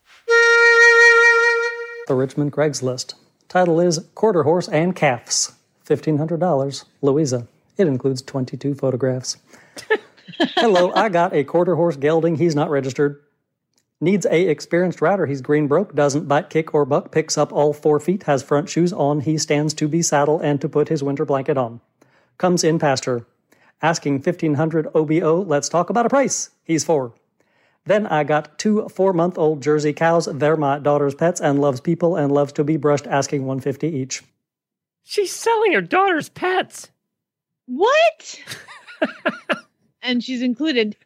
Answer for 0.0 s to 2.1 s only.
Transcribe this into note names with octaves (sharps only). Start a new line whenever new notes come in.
A#4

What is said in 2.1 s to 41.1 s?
the Richmond Craigslist. Title is Quarter Horse and Calves. $1,500. Louisa. It includes 22 photographs. Hello, I got a quarter horse gelding. He's not registered. Needs a experienced rider. He's green broke, doesn't bite, kick, or buck, picks up all four feet, has front shoes on. He stands to be saddled and to put his winter blanket on. Comes in pasture. Asking 1500 OBO. Let's talk about a price. He's four. Then I got two four month old Jersey cows. They're my daughter's pets and loves people and loves to be brushed, asking 150 each. She's selling her daughter's pets. What? and she's included